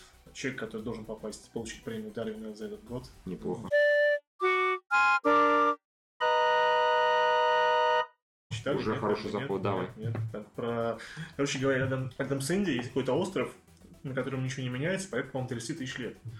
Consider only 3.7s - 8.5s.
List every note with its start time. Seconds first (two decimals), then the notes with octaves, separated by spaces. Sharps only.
3.71 D5
4.42 F#4 D6
4.92 G#5 C6 F6
5.24 D4 A#4 D6
6.21 B4 D#5 A#5 F#6